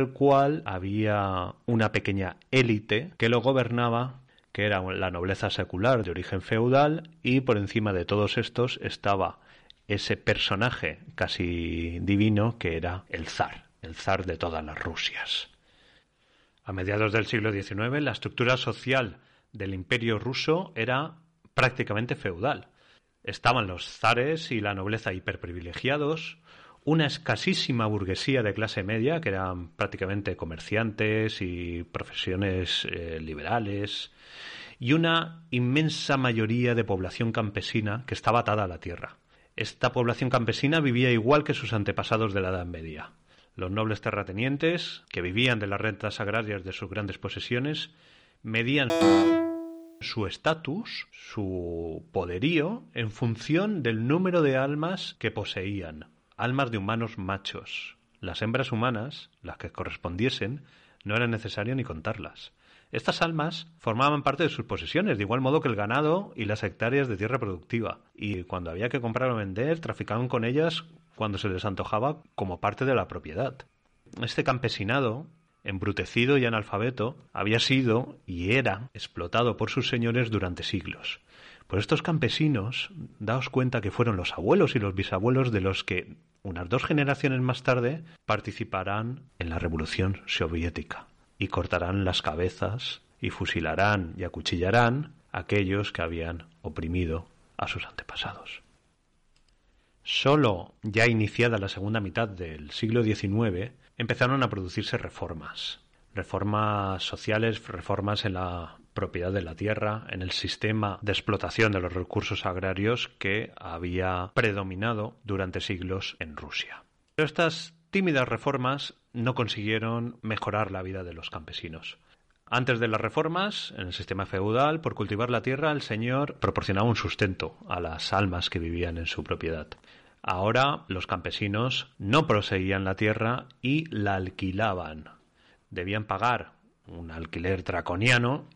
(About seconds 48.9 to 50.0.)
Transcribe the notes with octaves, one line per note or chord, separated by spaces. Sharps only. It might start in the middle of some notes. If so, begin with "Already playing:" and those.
Already playing: E3
G2 E4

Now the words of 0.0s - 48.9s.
el cual había una pequeña élite que luego gobernaba, que era la nobleza secular de origen feudal, y por encima de todos estos estaba ese personaje casi divino que era el zar, el zar de todas las Rusias. A mediados del siglo XIX, la estructura social del imperio ruso era prácticamente feudal. Estaban los zares y la nobleza hiperprivilegiados, una escasísima burguesía de clase media, que eran prácticamente comerciantes y profesiones eh, liberales, y una inmensa mayoría de población campesina que estaba atada a la tierra. Esta población campesina vivía igual que sus antepasados de la Edad Media. Los nobles terratenientes, que vivían de las rentas agrarias de sus grandes posesiones, medían